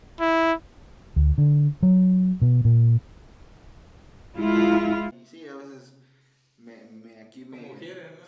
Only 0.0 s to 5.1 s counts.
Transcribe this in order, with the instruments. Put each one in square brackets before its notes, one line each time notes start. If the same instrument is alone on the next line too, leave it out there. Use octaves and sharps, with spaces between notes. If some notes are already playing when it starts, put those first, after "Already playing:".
[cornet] E4
[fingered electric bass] D2
D3
F#3
B2
A#2
[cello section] G#3 E4 F4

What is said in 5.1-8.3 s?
Y sí, a veces me, me aquí me... Como mujeres, ¿no?